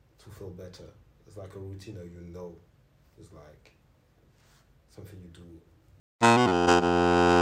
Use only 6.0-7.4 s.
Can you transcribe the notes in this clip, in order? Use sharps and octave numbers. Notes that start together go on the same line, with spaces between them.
A#2
B2
F#2
F2
F2
F2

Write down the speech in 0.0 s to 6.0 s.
to feel better. It's like a routine that you know. It's like something you do